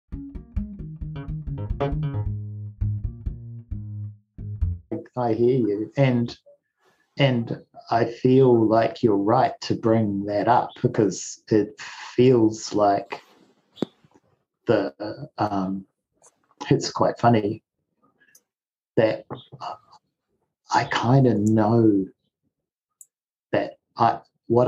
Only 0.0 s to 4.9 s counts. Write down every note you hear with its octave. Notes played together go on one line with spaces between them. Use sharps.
C#4
A#3
G#3
D#3
D#3
C#3
D#3
C#3
G#2
A#2
C#3
D#3
C#3
G#2
G#2
G#2
A#2
A#2
G#2
G#2
F2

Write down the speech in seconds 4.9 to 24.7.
I I hear you, and and I feel like you're right to bring that up because it feels like the um, it's quite funny that I kind of know that I what